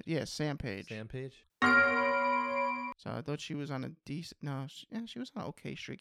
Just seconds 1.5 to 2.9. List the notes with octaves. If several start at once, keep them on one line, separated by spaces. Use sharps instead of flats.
B3 A#4 C#5 C6 F6 A#6 D7
B5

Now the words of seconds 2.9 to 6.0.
So I thought she was on a decent. No, she, yeah, she was on an okay streak.